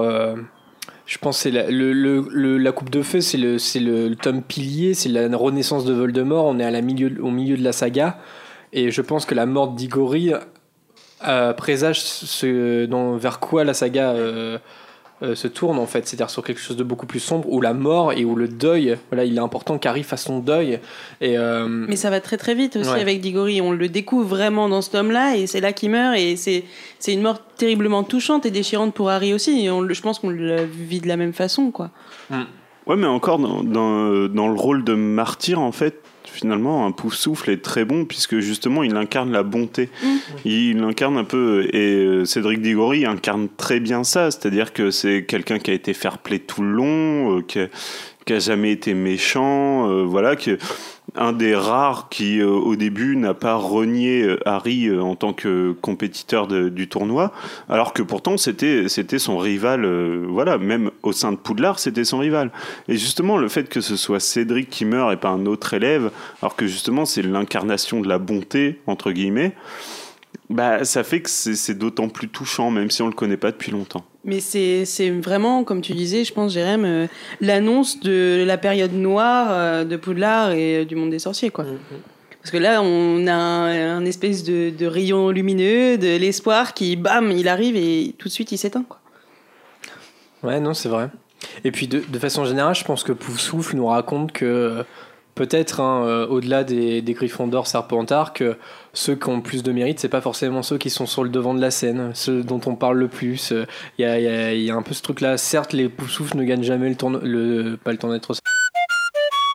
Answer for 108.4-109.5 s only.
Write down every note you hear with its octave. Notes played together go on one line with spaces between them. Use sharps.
F#6
F5
F6
D5
C#6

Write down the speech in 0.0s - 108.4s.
euh, Je pense que c'est la, le, le- le- la coupe de feu, c'est le, c'est le, le tome pilier, c'est la renaissance de Voldemort. On est à la milieu, au milieu de la saga. Et je pense que la mort d'Igori euh, présage ce, dans, vers quoi la saga euh, euh, se tourne en fait. C'est-à-dire sur quelque chose de beaucoup plus sombre, où la mort et où le deuil, voilà, il est important qu'Harry fasse son deuil. Et, euh, Mais ça va très très vite aussi Ouais. avec Diggory. On le découvre vraiment dans ce tome-là et c'est là qu'il meurt et c'est c'est une mort terriblement touchante et déchirante pour Harry aussi. Et on, je pense qu'on le vit de la même façon, quoi. Ouais, mais encore dans, dans, dans le rôle de martyr, en fait, finalement, un pouf souffle est très bon puisque justement il incarne la bonté. Il incarne un peu, et euh, Cédric Diggory incarne très bien ça, c'est-à-dire que c'est quelqu'un qui a été fair play tout le long, euh, qui, a, qui a jamais été méchant, euh, voilà, que un des rares qui euh, au début n'a pas renié euh, Harry euh, en tant que compétiteur du tournoi, alors que pourtant c'était c'était son rival, euh, voilà, même au sein de Poudlard c'était son rival. Et justement le fait que ce soit Cédric qui meurt et pas un autre élève, alors que justement c'est l'incarnation de la bonté entre guillemets, bah ça fait que c'est c'est d'autant plus touchant même si on le connaît pas depuis longtemps. Mais c'est c'est vraiment, comme tu disais, je pense, Jérém, euh, l'annonce de la période noire euh, de Poudlard et euh, du monde des sorciers, quoi. Parce que là, on a un, un espèce de, de rayon lumineux, de l'espoir qui, bam, il arrive et tout de suite il s'éteint, quoi. Ouais, non, c'est vrai. Et puis, de, de façon générale, je pense que Poufsouffle nous raconte que euh, peut-être, hein, euh, au-delà des, Griffons d'or, Serpentard, que ceux qui ont plus de mérite, c'est pas forcément ceux qui sont sur le devant de la scène, ceux dont on parle le plus. Euh, Il y, a, il y a- un peu ce truc-là. Certes, les Poufsouffles ne gagnent jamais le tournoi, le, pas le